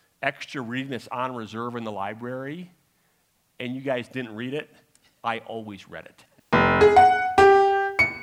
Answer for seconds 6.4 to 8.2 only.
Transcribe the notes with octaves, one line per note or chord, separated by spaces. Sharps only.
F1
G#4
F#5
G4
C#7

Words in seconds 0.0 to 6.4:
extra reading that's on reserve in the library, and you guys didn't read it, I always read it